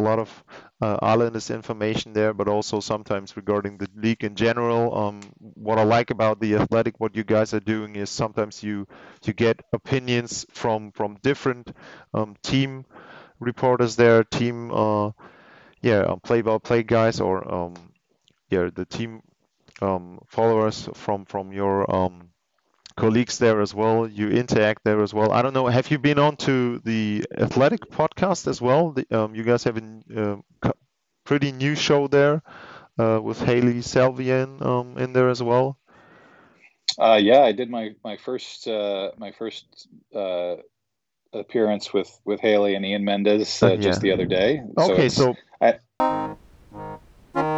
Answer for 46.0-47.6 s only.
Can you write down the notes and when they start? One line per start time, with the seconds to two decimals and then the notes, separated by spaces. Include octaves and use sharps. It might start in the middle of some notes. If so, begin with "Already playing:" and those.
Already playing: C4 D#4
46.10 G#2 D#3
46.72 G#2 D#3
47.35 D#3 C#4 F4